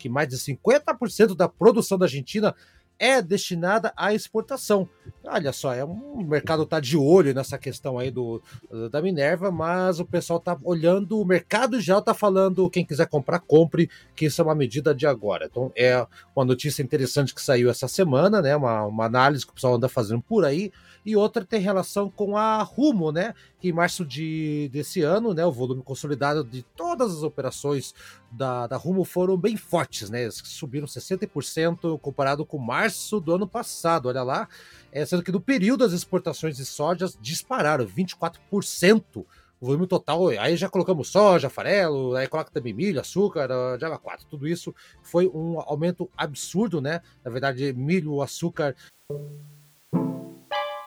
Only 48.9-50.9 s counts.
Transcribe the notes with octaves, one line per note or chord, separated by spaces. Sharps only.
D3
C3 E3 F#3 C4 E4 A4
D5 G#5 B5 C6 D6